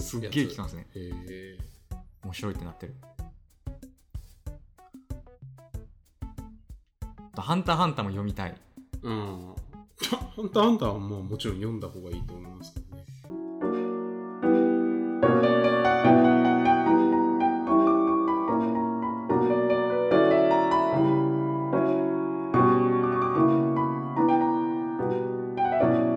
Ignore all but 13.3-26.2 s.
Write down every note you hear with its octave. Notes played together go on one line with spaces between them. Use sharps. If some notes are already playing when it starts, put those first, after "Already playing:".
Already playing: F#3 C#4 E4
F#3 A#3 D4
E3 G3 B3
B2 A#3 C#4 C#5
D5
D5
F#5
B2 F#3 B3 E4 G5
F#5
F#5
G5
E3 G3 B3 A#5
A#5
G5
E3 G3 C#4 E4 C#6
D6
C#6
B5
A#2 A#3 C#4 E4 A#5
A#5
B5
B2 F#3 A#3 D4 A#5
D5
D5
B4
D3 F#3 C#4 E4 D5
E5
A#5
B5
C#3 E3 G3
F#3 C#4 E4
B2 G3 C#4 C#6
D6
C#6
D6
C#3 E3 A#3 E4 C#6
B5
E3 B3 D4 A#5
G5
A#5
B2 G3 B3
G5
F#5
E5
B2 F#3 C#4 E4 D5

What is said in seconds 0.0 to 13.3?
すっげえ来てますね。面白いってなってる。と、ハンターハンターも読みたい。うん。ハンターハンターはもうもちろん読んだ方がいいと思いますけどね。